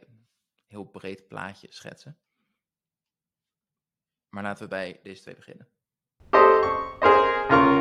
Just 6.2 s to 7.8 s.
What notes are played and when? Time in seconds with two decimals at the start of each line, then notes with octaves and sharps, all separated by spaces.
6.33 G4 A4 C5 D#5
6.63 C#6
7.02 G#4 A#4 C5 D#5
7.49 C#2 F4 A#4 C#6